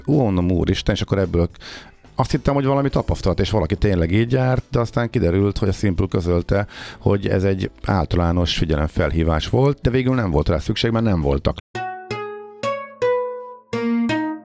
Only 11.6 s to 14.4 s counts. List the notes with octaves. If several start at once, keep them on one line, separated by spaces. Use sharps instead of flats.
F#4
G#4
C#5
B4
A#3
D#4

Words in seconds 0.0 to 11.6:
Mondom, úristen, és akkor ebből azt hittem, hogy valami tapasztalat, és valaki tényleg így járt, de aztán kiderült, hogy a Simple közölte, hogy ez egy általános figyelemfelhívás volt, de végül nem volt rá szükség, mert nem voltak